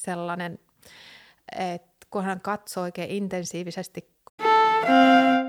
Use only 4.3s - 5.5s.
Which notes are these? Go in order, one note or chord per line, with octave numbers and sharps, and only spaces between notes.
A4
C4 F5